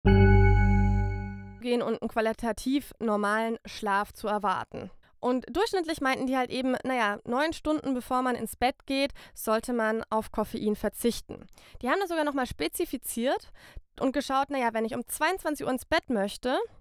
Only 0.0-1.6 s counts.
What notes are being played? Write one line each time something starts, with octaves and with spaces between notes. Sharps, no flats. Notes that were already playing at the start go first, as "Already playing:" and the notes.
G1 G2 G3 G#5 F#6 C#7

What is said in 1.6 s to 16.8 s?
gehen und einen qualitativ normalen Schlaf zu erwarten. Und durchschnittlich meinten die halt eben, naja, neun Stunden bevor man ins Bett geht, sollte man auf Koffein verzichten. Die haben das sogar nochmal spezifiziert und geschaut, naja, wenn ich um 22 Uhr ins Bett möchte,